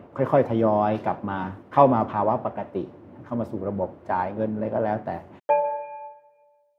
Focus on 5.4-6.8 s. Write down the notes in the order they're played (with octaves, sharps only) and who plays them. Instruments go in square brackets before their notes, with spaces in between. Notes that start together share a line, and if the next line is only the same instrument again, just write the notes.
[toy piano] D5 A5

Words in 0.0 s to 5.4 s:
ค่อยๆทยอยกลับมาเข้ามาภาวะปกติเข้ามาสู่ระบบจ่ายเงินอะไรก็แล้ว แต่